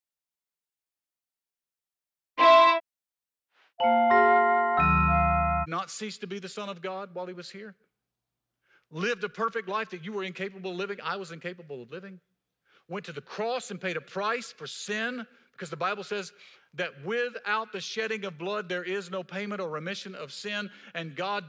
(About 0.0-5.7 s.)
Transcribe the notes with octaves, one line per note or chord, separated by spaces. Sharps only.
E4 E5 C6
A#3 C5 F5 A5 F#7
F#4 G#4 C6 F6 A#6
D2 D#3 F#3 E6 D#7
F5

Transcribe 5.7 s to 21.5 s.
not cease to be the Son of God while he was here, lived a perfect life that you were incapable of living, I was incapable of living went to the cross and paid a price for sin because the Bible says that without the shedding of blood, there is no payment or remission of sin, and God